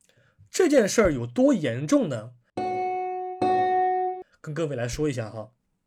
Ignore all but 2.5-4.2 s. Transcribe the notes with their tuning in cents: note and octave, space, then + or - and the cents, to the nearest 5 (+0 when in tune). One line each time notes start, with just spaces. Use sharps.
F#4 -10
F#4 -5